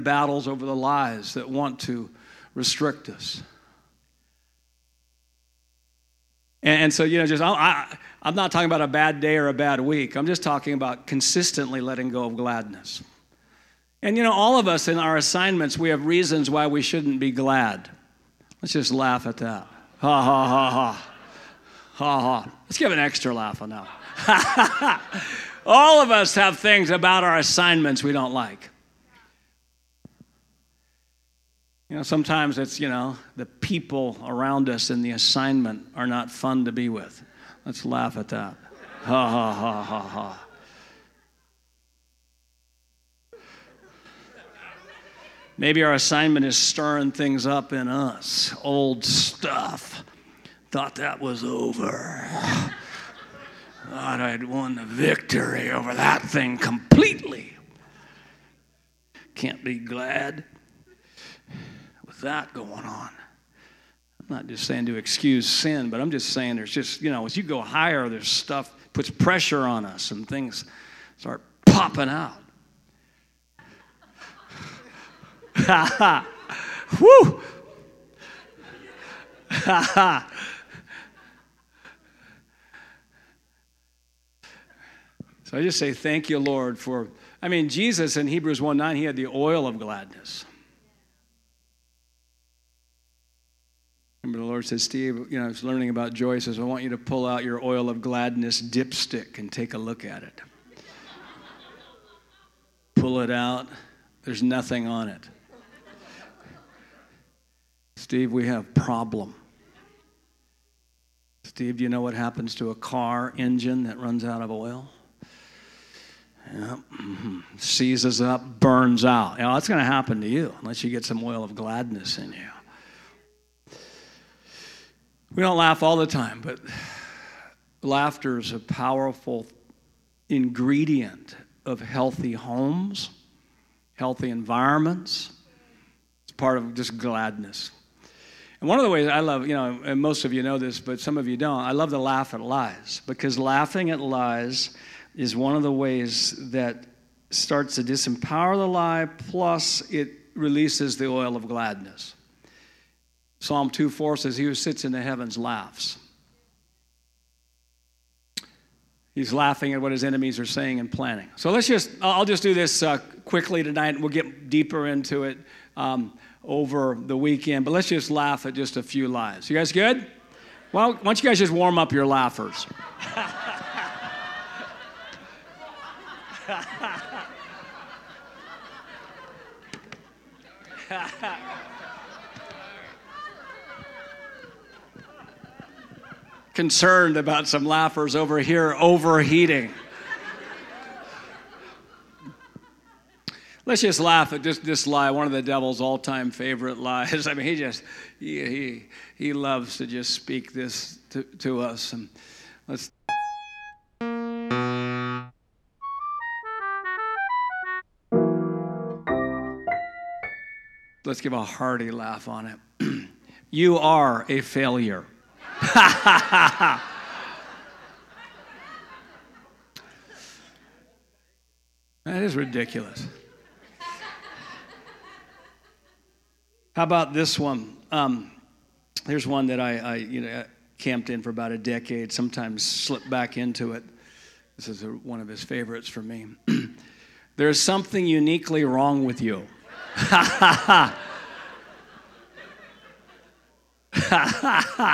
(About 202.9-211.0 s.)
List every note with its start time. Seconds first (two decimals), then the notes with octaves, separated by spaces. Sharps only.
203.09 G#5
204.01 A#3
204.51 B2
205.82 C#6
206.00 D6
206.21 A#5
206.44 A4
206.60 G4
206.84 F#4
206.97 A4
207.16 G5
207.29 B5
207.50 F#5
207.64 F#4
208.12 E3 F#3 A#3
209.07 C2 C4 E5 D6 A#6
209.67 F5 B6
210.23 A6 C#7